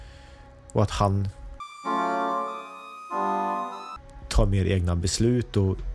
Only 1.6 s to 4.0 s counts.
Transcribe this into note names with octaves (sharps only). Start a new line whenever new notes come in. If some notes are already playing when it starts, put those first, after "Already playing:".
Already playing: D6
F#3 A3 C#4 F4
D#6
G3 B3 D4 F4
E6